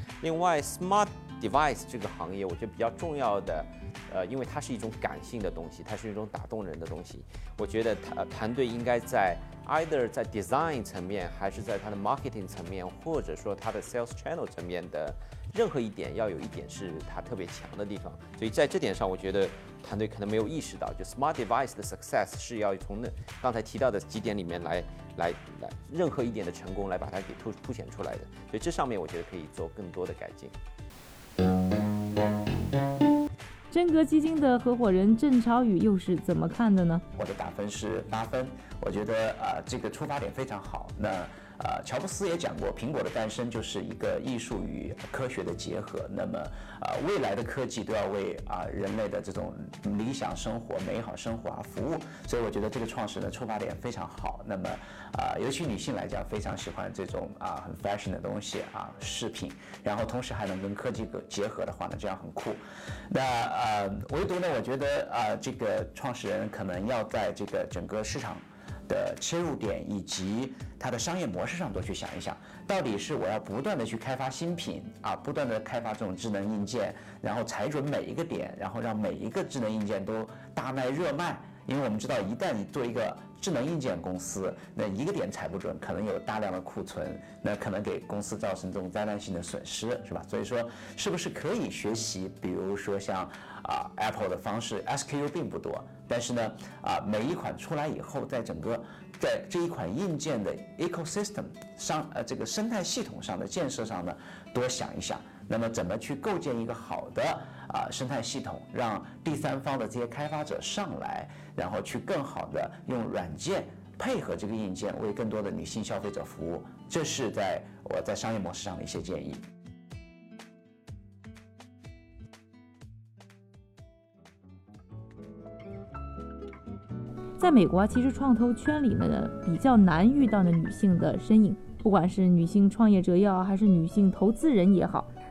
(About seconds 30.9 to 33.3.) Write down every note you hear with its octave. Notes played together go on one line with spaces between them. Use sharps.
F#2
G#2
G#2
F1
C#3
D4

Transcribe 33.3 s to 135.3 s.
真格基金的合伙人郑超宇又是怎么看的呢？我的打分是八分，我觉得啊这个出发点非常好。那。呃，乔布斯也讲过，苹果的诞生就是一个艺术与科学的结合。那么，呃，未来的科技都要为啊人类的这种理想生活、美好生活而服务。所以，我觉得这个创始人的出发点非常好。那么，啊，尤其女性来讲，非常喜欢这种啊很 fashion 的东西啊饰品，然后同时还能跟科技结合的话呢，这样很酷。那呃，唯独呢，我觉得啊，这个创始人可能要在这个整个市场。的切入点以及它的商业模式上多去想一想，到底是我要不断的去开发新品啊，不断的开发这种智能硬件，然后踩准每一个点，然后让每一个智能硬件都大卖热卖。因为我们知道，一旦你做一个智能硬件公司，那一个点踩不准，可能有大量的库存，那可能给公司造成这种灾难性的损失，是吧？所以说，是不是可以学习，比如说像 啊 Apple 的方式，SKU 并不多，但是呢，啊每一款出来以后，在整个 在这一款硬件的 ecosystem 上，呃这个生态系统上的建设上呢，多想一想。那么怎么去构建一个好的啊生态系统，让第三方的这些开发者上来，然后去更好的用软件配合这个硬件，为更多的女性消费者服务？这是在我在商业模式上的一些建议。在美国啊，其实创投圈里呢比较难遇到的女性的身影，不管是女性创业者也好，还是女性投资人也好。